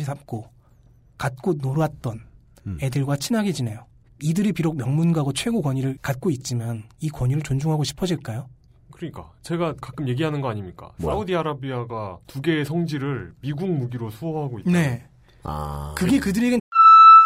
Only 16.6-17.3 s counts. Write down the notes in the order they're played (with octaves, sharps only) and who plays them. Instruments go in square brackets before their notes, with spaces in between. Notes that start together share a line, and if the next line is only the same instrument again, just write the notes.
[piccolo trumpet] E6